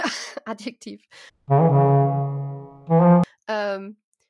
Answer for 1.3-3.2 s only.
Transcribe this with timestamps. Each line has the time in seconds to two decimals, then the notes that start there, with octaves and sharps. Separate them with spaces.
1.50 C#3
1.60 E3
1.70 C#3
2.89 E3
3.02 F3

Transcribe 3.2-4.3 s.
Ähm,